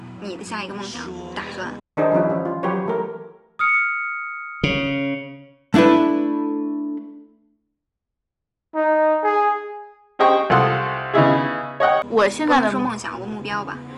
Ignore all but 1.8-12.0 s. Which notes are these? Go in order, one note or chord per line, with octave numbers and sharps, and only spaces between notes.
D#3 D4 D#4 G#4 C5
F3 G3 C#4 E4
E3 C#4
F4
F#3 G4 B4 C#5
E3 A3 A#4
D#6 F6 C#7
C#3
A3 D4 E4 A4 B4
D#4
G#4
G4 G#4 C5 D#5 G5 C#6
C2 F4 A4 F#5 C6 D#6
C#3 B3 D#4 E4 G#4
C#5 D#5 F#5 G5